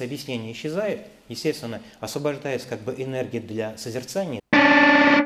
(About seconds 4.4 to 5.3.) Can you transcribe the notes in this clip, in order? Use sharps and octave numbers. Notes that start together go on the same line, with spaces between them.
C#4 D4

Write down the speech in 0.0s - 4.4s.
объяснения исчезает, естественно, освобождается как бы энергия для созерцания,